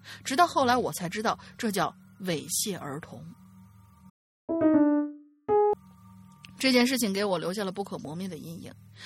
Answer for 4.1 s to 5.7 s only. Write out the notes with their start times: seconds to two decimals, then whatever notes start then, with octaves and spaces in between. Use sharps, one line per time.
4.49 E4
4.61 D#4
4.74 D4
5.48 G#4